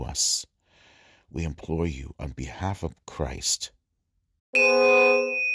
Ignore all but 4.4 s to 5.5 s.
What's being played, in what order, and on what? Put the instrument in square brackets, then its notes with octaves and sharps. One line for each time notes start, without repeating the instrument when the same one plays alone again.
[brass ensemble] B3 G#4 C5 [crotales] D#7 E7